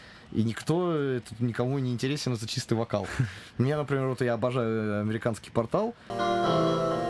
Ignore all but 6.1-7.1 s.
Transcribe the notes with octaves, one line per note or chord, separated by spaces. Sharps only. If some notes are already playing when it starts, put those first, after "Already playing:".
Already playing: A#2 G3
D4 F4
E2 C3 E3 A3 E4
E4
A#2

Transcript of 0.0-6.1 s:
И никто, это никому не интересен, это чистый вокал. Мне, например, вот я обожаю американский портал,